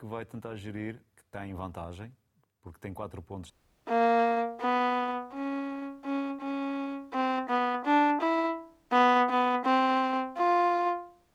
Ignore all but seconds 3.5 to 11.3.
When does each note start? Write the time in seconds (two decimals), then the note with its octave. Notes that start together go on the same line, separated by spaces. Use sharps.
3.89 A#3
4.61 B3
5.33 C#4
6.05 C#4
6.41 C#4
7.13 C4
7.49 B3
7.85 D4
8.21 E4
8.92 B3
9.29 B3
9.65 C4
10.37 F4